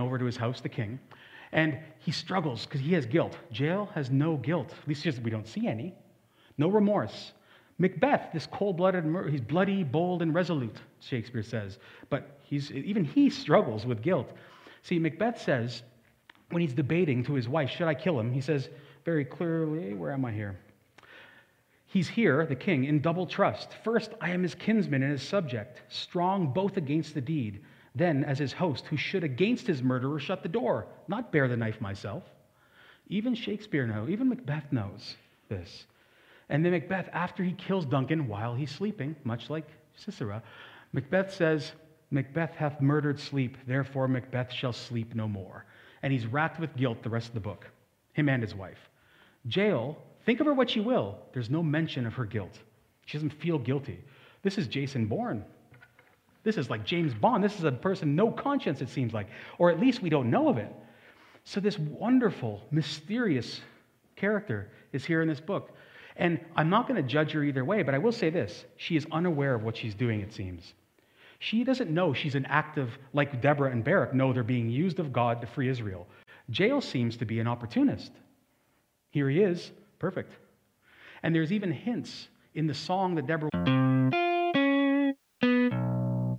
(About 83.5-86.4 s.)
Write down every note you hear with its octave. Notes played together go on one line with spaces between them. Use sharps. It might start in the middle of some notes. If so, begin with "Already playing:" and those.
F2
C3
F4
C#4
B3
B1